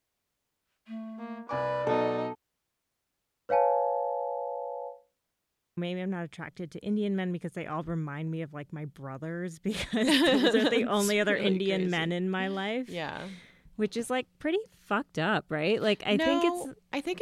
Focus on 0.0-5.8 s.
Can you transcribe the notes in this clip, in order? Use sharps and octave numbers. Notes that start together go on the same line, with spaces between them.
A3
A#3
C2 B4 D5 G#5 D6
B2 F#3 D#4 A4
B4 C#5 F5 G#5 A5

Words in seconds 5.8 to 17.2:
maybe I'm not attracted to Indian men because they all remind me of like my brothers because those are the only other really Indian crazy. men in my life. yeah. which is like pretty fucked up, right? Like I think it's I think